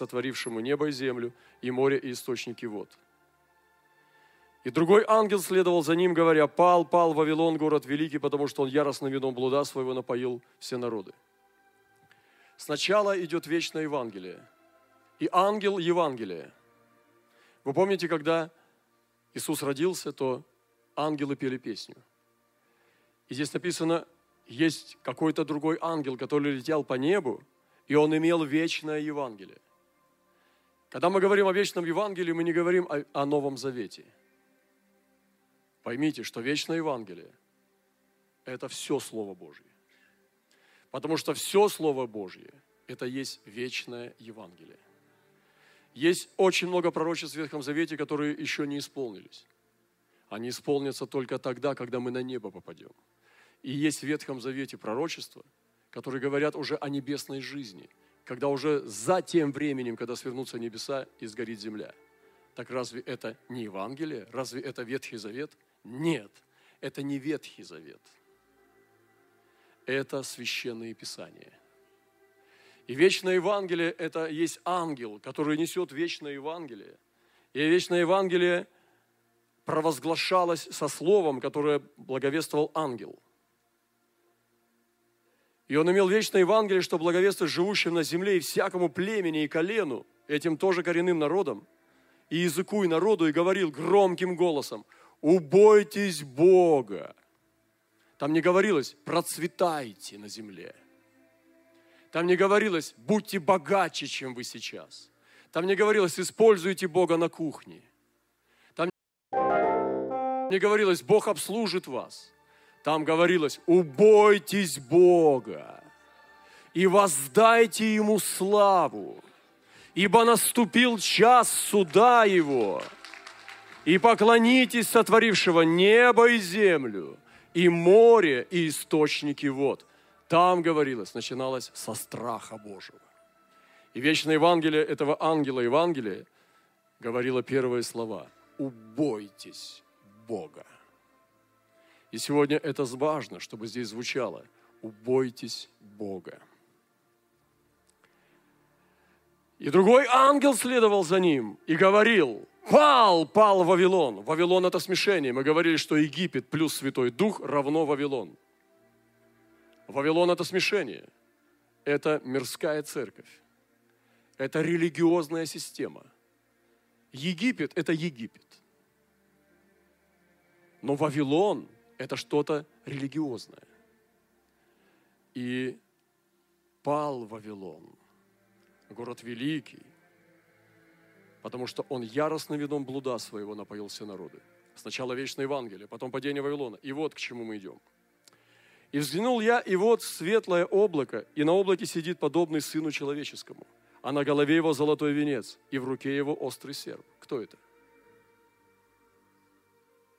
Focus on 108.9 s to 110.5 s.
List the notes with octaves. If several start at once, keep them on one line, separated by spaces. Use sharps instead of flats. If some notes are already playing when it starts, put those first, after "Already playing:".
C2 C5 G5
D#5 F5 G#5
A4
C4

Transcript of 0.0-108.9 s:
сотворившему небо и землю, и море, и источники вод». И другой ангел следовал за ним, говоря, «Пал, пал Вавилон, город великий, потому что он яростным вином блуда своего напоил все народы». Сначала идет вечное Евангелие, и ангел Евангелия. Вы помните, когда Иисус родился, то ангелы пели песню– и здесь написано, есть какой-то другой ангел, который летел по небу, и он имел вечное Евангелие. Когда мы говорим о вечном Евангелии, мы не говорим о, о Новом Завете. Поймите, что вечное Евангелие– это все Слово Божье. Потому что все Слово Божье– это есть вечное Евангелие. Есть очень много пророчеств в Ветхом Завете, которые еще не исполнились. Они исполнятся только тогда, когда мы на небо попадем– и есть в Ветхом Завете пророчества, которые говорят уже о небесной жизни, когда уже за тем временем, когда свернутся небеса и сгорит земля. Так разве это не Евангелие? Разве это Ветхий Завет? Нет, это не Ветхий Завет. Это священные писания. И вечное Евангелие– это есть ангел, который несет вечное Евангелие. И вечное Евангелие провозглашалось со словом, которое благовествовал ангел– и он имел вечное Евангелие, что благовествовать живущим на земле и всякому племени и колену, этим тоже коренным народом, и языку и народу, и говорил громким голосом, убойтесь Бога. Там не говорилось, процветайте на земле. Там не говорилось, будьте богаче, чем вы сейчас. Там не говорилось, используйте Бога на кухне. Там